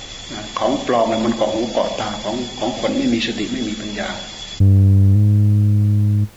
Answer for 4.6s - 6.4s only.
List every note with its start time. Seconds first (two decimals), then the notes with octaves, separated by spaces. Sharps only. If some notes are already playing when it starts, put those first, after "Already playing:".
Already playing: G2
5.15 G#2